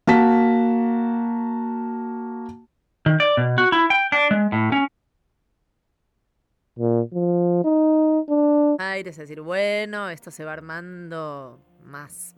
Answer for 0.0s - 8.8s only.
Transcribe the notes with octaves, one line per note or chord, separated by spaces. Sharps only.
A#3 F#4 A5 B6
D#3
D5
B2
F#4
E4
G5
D4
G#3
A2
C#4
A#2
F3
D#4
D4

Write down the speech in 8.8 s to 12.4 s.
Aires? Es decir, bueno, esto se va armando más,